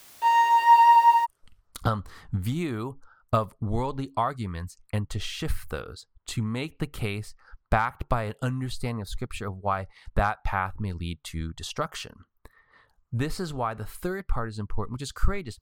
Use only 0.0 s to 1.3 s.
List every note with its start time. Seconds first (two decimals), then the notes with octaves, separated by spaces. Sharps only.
0.23 A#5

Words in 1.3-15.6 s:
um, view of worldly arguments and to shift those to make the case backed by an understanding of scripture of why that path may lead to destruction this is why the third part is important, which is courageous.